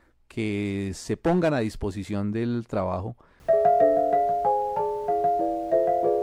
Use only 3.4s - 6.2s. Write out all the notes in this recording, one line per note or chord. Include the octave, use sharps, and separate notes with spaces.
G#4 D5 E5
F5
D4 A4 C5 E5
F5
G#4 D5 F5
F5
G#4 C5 G#5
G#4 D5 A5
E4 G#4 D5 F5
F5
E4 B4 D5
F4 A4 C5 E5
F5
F4 G#4 B4 D5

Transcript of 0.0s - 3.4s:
que se pongan a disposición del trabajo